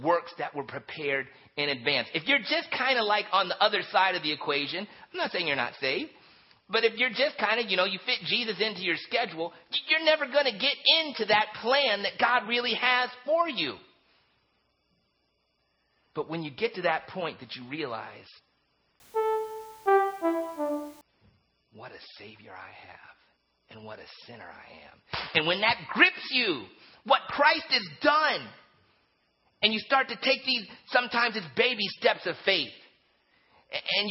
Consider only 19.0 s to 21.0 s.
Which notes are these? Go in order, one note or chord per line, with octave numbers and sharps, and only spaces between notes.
A4
G4
E4
D4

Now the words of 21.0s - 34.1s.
what a Savior I have, and what a sinner I am. And when that grips you, what Christ has done, and you start to take these, sometimes it's baby steps of faith. And